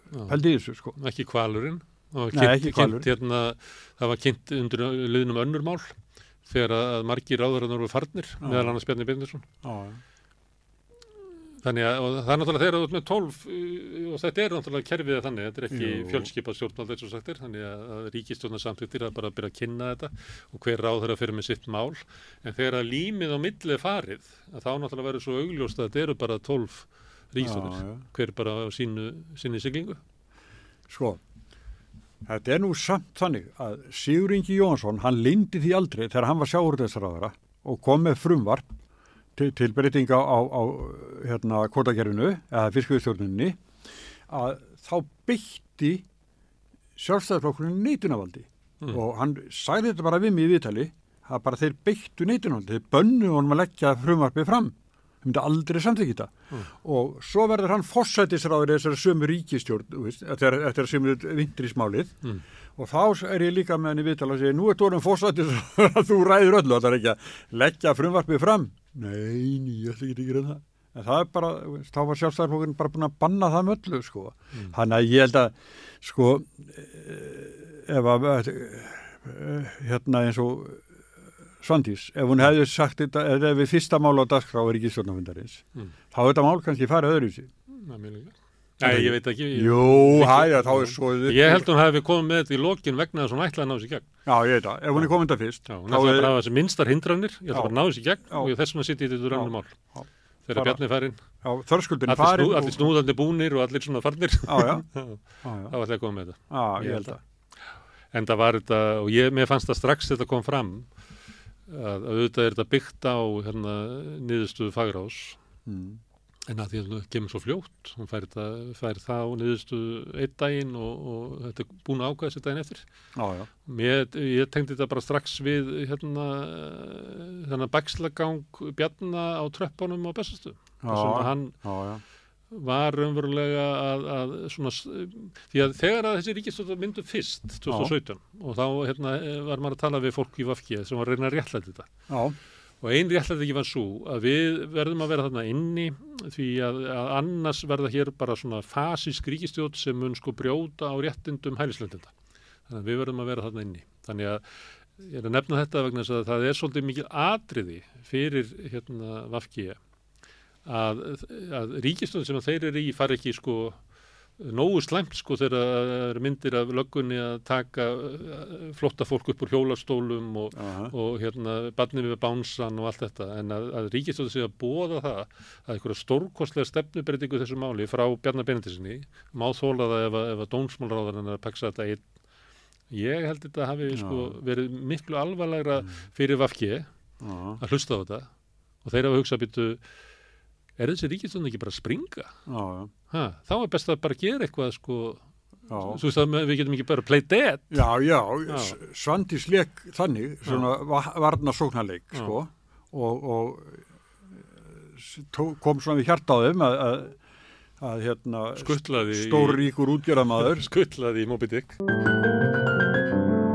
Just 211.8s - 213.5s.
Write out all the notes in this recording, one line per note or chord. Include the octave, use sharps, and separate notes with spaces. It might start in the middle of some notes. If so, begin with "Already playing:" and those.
Already playing: G3
A2 G6
A2 F#6
A#3 G6
C3 G6
C3 F#6
F6
F#3 G6
C4 G#6
G2
A3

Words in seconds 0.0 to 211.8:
held í þessu sko. ekki kvalurinn það var Nei, kynnt, hvalurinn. kynnt, hérna, það var kynnt undir liðnum önnur mál þegar að margir ráður voru farnir meðal annars Bjarni Bindarsson Já, þannig að það er náttúrulega þegar þú ert með 12 uh, og þetta er náttúrulega kerfið þannig þetta er ekki Jú. fjölskipað stjórnvald eins og sagt er þannig að, að ríkistjórnar samþyktir að bara byrja að kynna þetta og hver ráð þeirra fyrir með sitt mál en þegar að límið á milli er farið að þá náttúrulega verður svo augljóst að þetta eru bara 12 já. hver bara á sínu, sinni siglingu Sko, þetta er nú samt þannig að Sigur Ingi Jónsson, hann lindi því aldrei þegar hann var sjáurðesraðara og kom með frumvarp til, til breytinga á, á hérna, kvotagerfinu eða fiskviðstjórninni að þá beitti sjálfstæðarflokkurinn neytunavaldi Mm. og hann sagði þetta bara við mig í viðtali að bara þeir beittu neytunavaldi, þeir bönnu honum að leggja frumvarpið fram þeir myndi aldrei samþykja þetta Mm. og svo verður hann fórsætisráður þessari sömu ríkistjórn eftir, að sömu vindrismálið Mm. og þá er ég líka með henni viðtala að segja nú er tórum fórsætisráður að þú ræður öllu það er ekki að leggja frumvarpið fram nei, ný, ég ætla ekki að gera það en það er bara, þá var sjálfstæðarflokkurinn bara búin að banna það með öllu sko. Mm. þannig að ég held að sko eh, ef að eh, hérna eins og Svandís, ef hún hefði sagt þetta, eða ef við fyrsta mál á dagskrá er ekki stjórnafundarins, Mm. þá er þetta mál kannski farið öðru mjög líka. Nei, ég veit ekki. Ég, Jú, hæja, þá er svo... Ég held hún hafi komið með þetta í lokin vegna þess að hún ætlaði að ná þessi gegn. Já, ég veit það, ef hún er komin það fyrst. Já, hún ætlaði bara að hafa þessi minstar hindranir, ég ætla Já. bara að ná þessi gegn Já. og þess vegna sitt í þetta rannum mál. Já. Þegar Bjarni þörskuldin allir, snúðandi búnir og allir svona farnir. Þá ætlaði að koma með þetta. Já, Ég held það. En það var þetta, og ég, mér fannst það strax þetta kom fram, að, að auðvitað er þetta byggt á hérna, niðurstöðu fagrás, Mm. en að því að það kemur svo fljótt, hún fær, þetta, fær það á niðurstöðu einn daginn og, og þetta er búin að ákvæða sér daginn eftir. Já. Mér, ég tengdi þetta bara strax við hérna, þennan bakslagang Bjarna á tröppunum á bestastu. Að hann já. Var raunverulega að, að svona, því að þegar að þessi ríkistöld myndu fyrst 2017 og þá hérna, var maður að tala við fólk í Vafki sem var að reyna að réttlæta þetta. Já, og einn réttlæti var svo að við verðum að vera þarna inni því að, að annars verða hér bara svona fasísk ríkistjótt sem mun sko brjóta á réttindum hælislendinda þannig að við verðum að vera þarna inni. Þannig að ég er að nefna þetta vegna þess að það er svolítið mikið atriði fyrir hérna Vafki að, að ríkistjótt sem að þeir eru í fari ekki sko nógu slæmt sko þegar það eru myndir af löggunni að taka uh, flotta fólk upp úr hjólastólum og, og hérna barni við bánsan og allt þetta. En að, að ríkistöðu sé að bóða það að einhverja stórkostlega stefnubreitingu þessu máli frá Bjarnar Benediksinni má þóla það ef að, að dómsmálráðan er að peksa þetta einn. Ég held þetta hafi sko verið miklu alvarlegra fyrir Vafki að hlusta á þetta. Og þeir hafa hugsað býttu er þessi ríkistöðun ekki bara að springa? já, já. Ha, þá er best að bara gera eitthvað sko, veist að við getum ekki bara play dead. Já, já, Já. Svandís leik þannig, svona va- varna sóknarleik, sko, og, og s- tó- kom svona við hjarta á þeim að, að, að hérna, Skuttlaði í- stórríkur útgjöramaður, skuttlaði í Moby Dick.